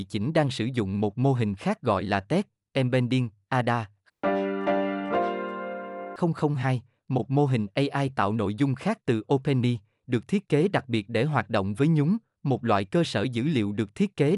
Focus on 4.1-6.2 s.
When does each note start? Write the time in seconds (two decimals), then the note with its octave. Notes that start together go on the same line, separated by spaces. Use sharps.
4.23 G3 D4 G4 D5 F5
4.67 G3 D4 G4 D5 F5
5.10 G3 A#3 F4 C5 F5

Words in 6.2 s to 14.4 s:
002, một mô hình AI tạo nội dung khác từ OpenAI, được thiết kế đặc biệt để hoạt động với nhúng, một loại cơ sở dữ liệu được thiết kế